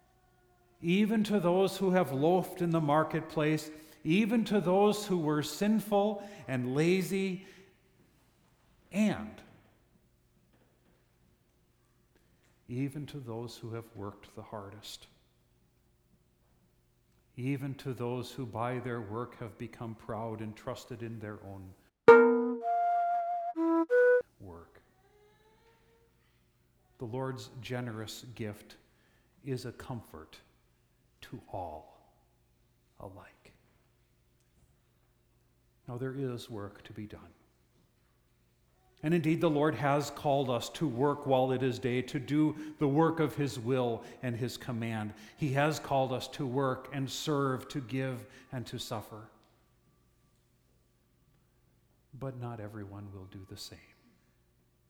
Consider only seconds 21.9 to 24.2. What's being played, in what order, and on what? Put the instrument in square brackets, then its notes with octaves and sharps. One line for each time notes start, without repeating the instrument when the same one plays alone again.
[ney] B3 [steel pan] A#4
[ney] F5
E4
B4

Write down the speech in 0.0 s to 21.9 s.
even to those who have loafed in the marketplace, even to those who were sinful and lazy, and even to those who have worked the hardest, even to those who by their work have become proud and trusted in their own